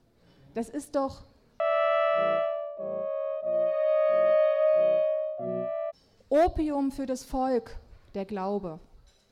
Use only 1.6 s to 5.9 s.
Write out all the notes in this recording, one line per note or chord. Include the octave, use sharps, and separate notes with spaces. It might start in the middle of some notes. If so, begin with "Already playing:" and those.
Already playing: D5 E5
A2 E3 G3
A2 E3 G3 C#5 D#5
A#2 F3 C#5 D#5
A2 F3
C3 E3 G3
B2 F#3 D5 E5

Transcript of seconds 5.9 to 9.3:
Opium für das Volk, der Glaube.